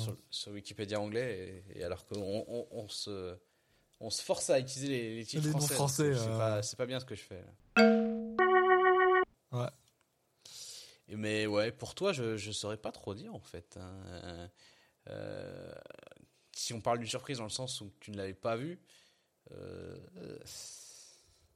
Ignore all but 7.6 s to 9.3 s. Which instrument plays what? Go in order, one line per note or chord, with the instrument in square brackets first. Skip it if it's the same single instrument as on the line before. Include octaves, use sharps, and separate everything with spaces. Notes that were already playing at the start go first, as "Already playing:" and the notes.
[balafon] A3 A#4 E5
[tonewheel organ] F#4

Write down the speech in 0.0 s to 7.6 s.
sur, sur Wikipédia anglais, et, et alors qu'on on, on se, on se force à utiliser les, les titres Les français. C'est pas, bien ce que je fais.